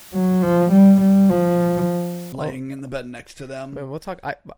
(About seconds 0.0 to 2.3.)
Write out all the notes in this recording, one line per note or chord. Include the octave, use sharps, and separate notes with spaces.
F#3
F3
G3
G3
F3